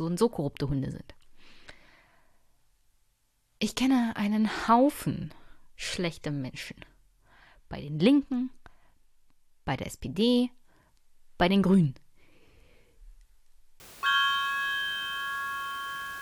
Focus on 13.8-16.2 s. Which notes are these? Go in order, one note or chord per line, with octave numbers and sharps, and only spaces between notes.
C#6 F6 G6 G#6 G7